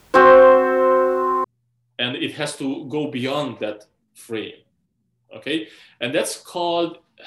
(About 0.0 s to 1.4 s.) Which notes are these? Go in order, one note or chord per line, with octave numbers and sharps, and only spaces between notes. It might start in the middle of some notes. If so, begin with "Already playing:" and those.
C4 F#4 C5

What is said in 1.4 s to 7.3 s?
and it has to go beyond that frame. Okay? And that's called,